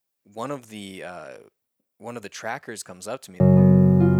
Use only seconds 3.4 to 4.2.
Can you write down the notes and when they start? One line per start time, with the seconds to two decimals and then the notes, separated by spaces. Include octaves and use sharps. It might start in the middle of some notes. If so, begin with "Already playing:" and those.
Already playing: F#2 C#3
3.56 B3
4.00 F4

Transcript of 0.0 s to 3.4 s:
one of the uh, one of the trackers comes up to me.